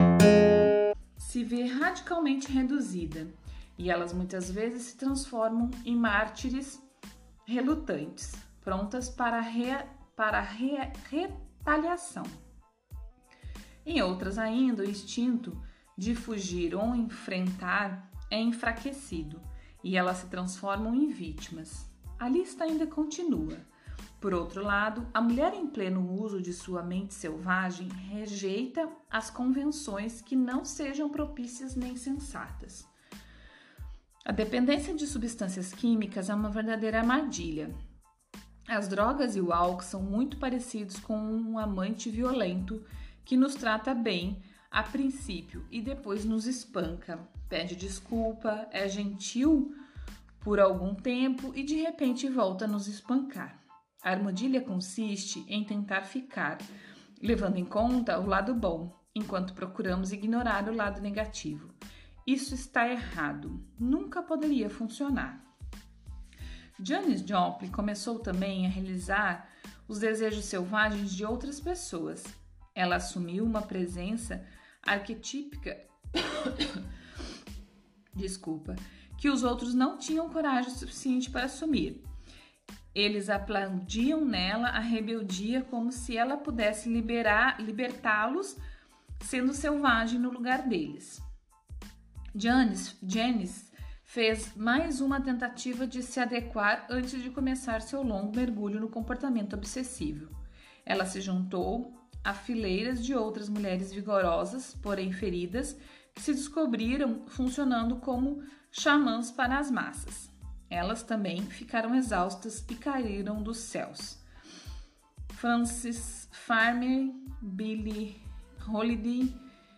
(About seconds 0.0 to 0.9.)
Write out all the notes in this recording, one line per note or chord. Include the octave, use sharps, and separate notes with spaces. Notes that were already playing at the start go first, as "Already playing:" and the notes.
Already playing: F2
G#3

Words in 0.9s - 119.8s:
se vê radicalmente reduzida e elas muitas vezes se transformam em mártires relutantes, prontas para, re, para re, retaliação. Em outras ainda, o instinto de fugir ou enfrentar é enfraquecido e elas se transformam em vítimas. A lista ainda continua. Por outro lado, a mulher em pleno uso de sua mente selvagem rejeita as convenções que não sejam propícias nem sensatas. A dependência de substâncias químicas é uma verdadeira armadilha. As drogas e o álcool são muito parecidos com um amante violento que nos trata bem a princípio e depois nos espanca, pede desculpa, é gentil por algum tempo e de repente volta a nos espancar. A armadilha consiste em tentar ficar, levando em conta o lado bom, enquanto procuramos ignorar o lado negativo. Isso está errado, nunca poderia funcionar. Janis Joplin começou também a realizar os desejos selvagens de outras pessoas. Ela assumiu uma presença arquetípica desculpa, que os outros não tinham coragem suficiente para assumir. Eles aplaudiam nela a rebeldia como se ela pudesse liberar, libertá-los, sendo selvagem no lugar deles. Janice, Janice fez mais uma tentativa de se adequar antes de começar seu longo mergulho no comportamento obsessivo. Ela se juntou a fileiras de outras mulheres vigorosas, porém feridas, que se descobriram funcionando como xamãs para as massas. Elas também ficaram exaustas e caíram dos céus. Francis Farmer, Billie Holiday,